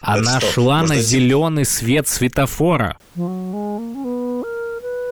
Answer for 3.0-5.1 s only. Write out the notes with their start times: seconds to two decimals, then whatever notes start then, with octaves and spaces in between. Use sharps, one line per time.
3.16 F3
3.27 F#3
3.53 G#3
3.78 A#3
3.95 C#4
4.04 B3
4.43 A#4
4.81 B4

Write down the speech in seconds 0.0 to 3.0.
Она Это что, шла можно на зеленый свет светофора.